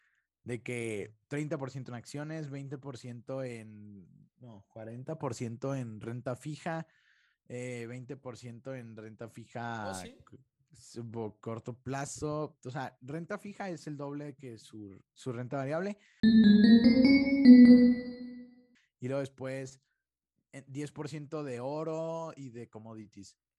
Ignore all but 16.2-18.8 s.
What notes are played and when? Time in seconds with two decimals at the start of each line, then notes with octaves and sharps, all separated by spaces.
16.23 A3
16.44 G#3
16.64 A#3
16.84 C4
17.05 C#4
17.45 B3
17.65 B3